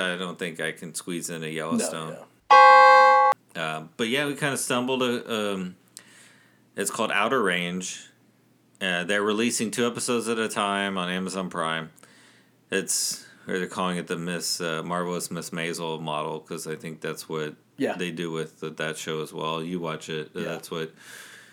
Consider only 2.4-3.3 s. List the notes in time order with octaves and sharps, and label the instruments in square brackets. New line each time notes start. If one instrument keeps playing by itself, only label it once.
[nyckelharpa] C5 [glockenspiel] G#5 C#6 B6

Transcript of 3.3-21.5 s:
no. Um, but yeah, we kind of stumbled. uh, Um, it's called Outer Range. Uh, they're releasing two episodes at a time on Amazon Prime. It's or they're calling it the Miss uh, Marvelous Miss Maisel model because I think that's what Yeah. they do with the, that show as well. You watch it. Yeah. That's what